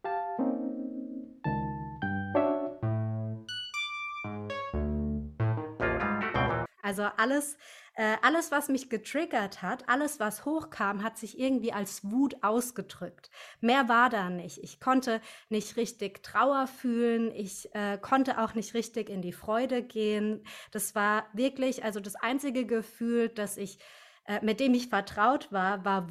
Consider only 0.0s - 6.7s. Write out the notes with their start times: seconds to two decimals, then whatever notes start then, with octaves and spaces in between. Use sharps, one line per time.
0.04 G4 F5 A5
0.39 A#3 C4 C#4 D#4
1.44 C#2 D#3 A5
2.02 G2 G5 G6
2.34 C#4 D4 F#4 C#5 E5
2.83 A2
3.49 F#6
3.74 D6
4.24 G#2
4.50 C#5
4.73 D2
5.40 A2
5.57 D#3
5.80 A1 D#2 F3 A#3 F4
6.00 G#2 G3 G#3 F4
6.21 A3 F#4 G4
6.34 C#2 G2 B2 C4 G5
6.48 D#2 A#2 E3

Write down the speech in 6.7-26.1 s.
Also alles, äh, alles, was mich getriggert hat, alles, was hochkam, hat sich irgendwie als Wut ausgedrückt. Mehr war da nicht. Ich konnte nicht richtig Trauer fühlen. Ich äh, konnte auch nicht richtig in die Freude gehen. Das war wirklich, also das einzige Gefühl, dass ich, äh, mit dem ich vertraut war, war